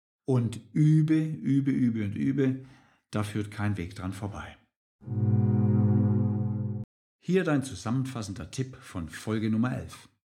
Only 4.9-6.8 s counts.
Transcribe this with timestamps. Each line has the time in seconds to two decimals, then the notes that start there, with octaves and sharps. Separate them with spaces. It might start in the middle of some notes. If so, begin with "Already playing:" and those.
5.05 G#2 B2